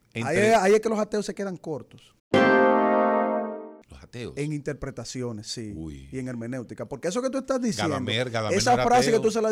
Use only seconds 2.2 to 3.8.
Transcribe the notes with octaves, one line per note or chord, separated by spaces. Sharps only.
A3 A#3 C4 D#4 G4 C5 G5 A5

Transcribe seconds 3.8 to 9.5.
los ateos. En interpretaciones, sí. Uy. Y en hermenéutica. Porque eso que tú estás diciendo, Gadamer, Gadamer esa no frase que tú se la